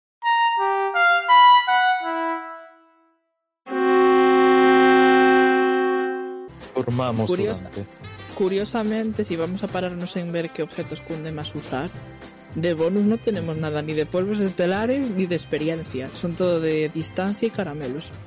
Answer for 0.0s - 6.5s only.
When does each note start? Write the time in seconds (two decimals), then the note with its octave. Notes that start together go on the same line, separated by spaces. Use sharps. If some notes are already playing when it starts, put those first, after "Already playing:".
0.24 A#5
0.60 G4
0.95 F5
1.29 B5
1.68 F#5
2.03 E4
3.72 C4 F#4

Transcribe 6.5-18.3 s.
formamos Curiosa. durante. Curiosamente, si vamos a pararnos en ver qué objetos cunde más usar, de bonus no tenemos nada, ni de polvos estelares ni de experiencia. Son todo de distancia y caramelos,